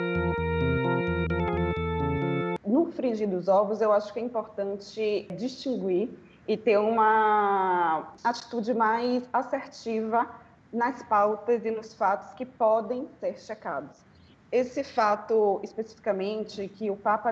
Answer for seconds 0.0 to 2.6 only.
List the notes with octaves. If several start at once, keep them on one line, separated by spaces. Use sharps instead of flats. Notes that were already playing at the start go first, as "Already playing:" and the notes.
Already playing: F3 A#4
E2
E2
C3
F3
E2
F3 A#4
A4
G#4
E2 A4
E2
C#3
F3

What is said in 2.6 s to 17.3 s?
no frigir dos ovos eu acho que é importante distinguir e ter uma atitude mais assertiva nas pautas e nos fatos que podem ser checados. Esse fato especificamente que o Papa